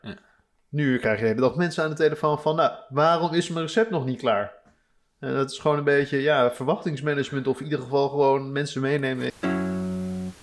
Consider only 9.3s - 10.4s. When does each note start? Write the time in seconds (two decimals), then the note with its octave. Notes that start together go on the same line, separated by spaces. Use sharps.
9.43 F#2 F#3 C#4 E4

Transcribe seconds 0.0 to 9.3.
Ja. Nu krijg je de hele dag mensen aan de telefoon van, nou, waarom is mijn recept nog niet klaar? En dat is gewoon een beetje, ja, verwachtingsmanagement of in ieder geval gewoon mensen meenemen